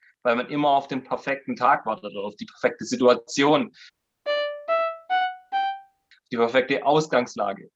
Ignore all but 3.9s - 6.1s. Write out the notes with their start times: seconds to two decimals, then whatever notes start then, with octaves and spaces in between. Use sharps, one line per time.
4.27 D5
4.69 E5
5.10 F#5
5.52 G5